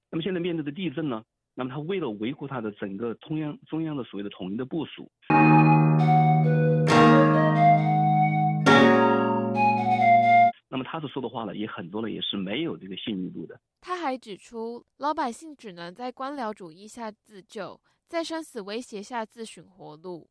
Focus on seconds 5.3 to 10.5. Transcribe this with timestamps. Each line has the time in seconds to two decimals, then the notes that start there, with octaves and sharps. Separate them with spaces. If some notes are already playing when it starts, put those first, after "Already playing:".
Already playing: D#2 D#3 F#3 B3 G#5
5.99 F#5
6.44 B4
6.88 G#2 D#3 A#3 A#4
7.11 C#5
7.33 D#5
7.55 F5
7.77 F#5
8.66 A#2 G#3 C#4 F#4 A#5
9.55 G#5
9.77 F#5
9.90 F#5
10.00 F5
10.22 F5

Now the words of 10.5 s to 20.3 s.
那么他所说的话呢，也很多呢，也是没有这个信誉度的。他还指出，老百姓只能在官僚主义下自救，在生死威胁下自寻活路。